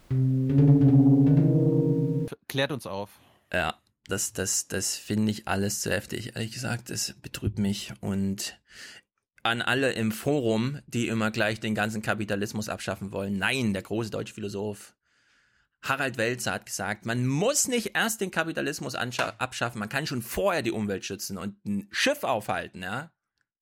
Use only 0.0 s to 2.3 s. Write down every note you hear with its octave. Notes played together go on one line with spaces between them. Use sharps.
C3
C#3
D3
C#3
C3
C#3
D#3
E3